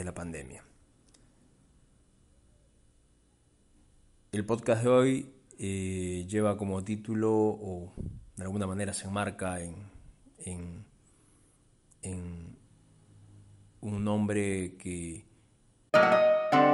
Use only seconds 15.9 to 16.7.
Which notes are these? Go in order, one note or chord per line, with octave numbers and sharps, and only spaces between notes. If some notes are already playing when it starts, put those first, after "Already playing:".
A2 F#3 A#3 D#5
F#5
D#5
D3 G3 C4 F#5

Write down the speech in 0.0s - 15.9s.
la pandemia. El podcast de hoy eh, lleva como título o de alguna manera se enmarca en en, un nombre que,